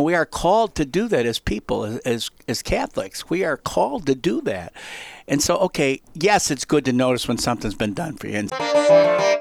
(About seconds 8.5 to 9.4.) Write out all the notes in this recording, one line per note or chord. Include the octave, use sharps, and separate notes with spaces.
C4
A#3 D4
A#3 D4
E3 G3
F3 A3
G3 A#3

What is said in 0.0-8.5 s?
we are called to do that as people, as as Catholics. We are called to do that. And so, okay, yes, it's good to notice when something's been done for you and